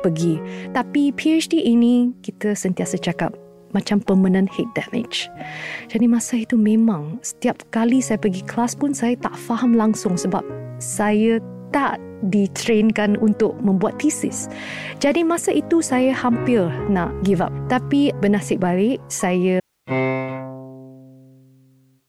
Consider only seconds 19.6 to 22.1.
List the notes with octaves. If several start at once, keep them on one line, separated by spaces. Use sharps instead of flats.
C3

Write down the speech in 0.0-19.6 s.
pergi tapi PhD ini kita sentiasa cakap macam permanent head damage. Jadi masa itu memang setiap kali saya pergi kelas pun saya tak faham langsung sebab saya tak ditrainkan untuk membuat thesis. Jadi masa itu saya hampir nak give up. Tapi bernasib baik saya